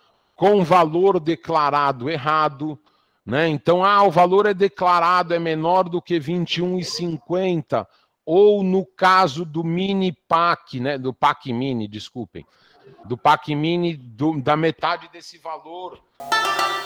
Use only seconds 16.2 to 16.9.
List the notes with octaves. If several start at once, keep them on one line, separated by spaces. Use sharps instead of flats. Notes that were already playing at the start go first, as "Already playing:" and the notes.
Already playing: C#3 B3
A4
G4
G4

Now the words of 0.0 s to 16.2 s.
com valor declarado errado, né? Então, ah, o valor é declarado é menor do que 21,50, ou no caso do mini PAC, né, do PAC mini, desculpem, do PAC mini do, da metade desse valor,